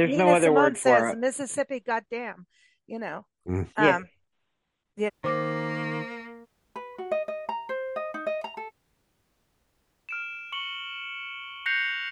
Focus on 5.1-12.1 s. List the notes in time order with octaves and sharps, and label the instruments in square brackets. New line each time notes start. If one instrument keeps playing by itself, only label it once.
[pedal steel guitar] D#3 [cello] A#3 [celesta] C5 D6
[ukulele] B4
F#4
D#5
D#5
A#5
C5
D#5
D#4
D#5
A#5
A4
[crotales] F6 D7 E7
C#6 C#7 F#7 G7
F#6 G6 A#6 C7 C#7 F7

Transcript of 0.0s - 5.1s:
there's Nina no other Simone word for says, it. Mississippi, goddamn, you know. Mm. Yeah. Um, you